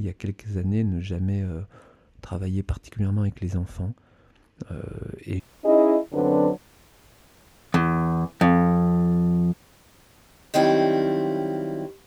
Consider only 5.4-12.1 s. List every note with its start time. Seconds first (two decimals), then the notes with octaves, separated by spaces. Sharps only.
5.65 C#4 D#4 E4 G#4 D#5
6.13 F#2 D3 F#3 C4 D4 B4
7.74 E2
8.41 F2
10.54 D#3 F#3 G3 C4 E4 F4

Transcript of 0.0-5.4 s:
y a quelques années ne jamais euh, travailler particulièrement avec les enfants. Et